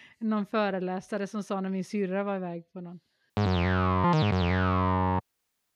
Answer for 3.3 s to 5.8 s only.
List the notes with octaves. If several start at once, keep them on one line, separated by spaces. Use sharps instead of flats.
G#2
F#2
F2
F#2
F3
D#3
G#2
F#2
F2
F#2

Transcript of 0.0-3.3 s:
någon föreläsare som sa när min syrra var iväg på någon